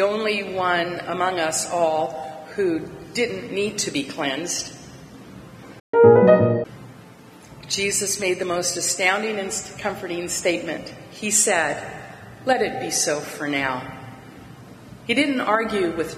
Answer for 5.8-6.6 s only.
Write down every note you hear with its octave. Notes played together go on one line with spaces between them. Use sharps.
A#4
A#2 G#4
B4
F#3
D#5
A#2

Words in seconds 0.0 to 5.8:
only one among us all who didn't need to be cleansed,